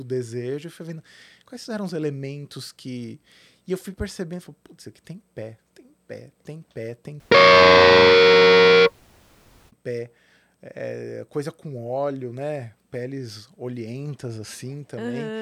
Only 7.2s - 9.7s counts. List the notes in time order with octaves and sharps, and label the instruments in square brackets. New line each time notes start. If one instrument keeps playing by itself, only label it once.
[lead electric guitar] A#4 C#5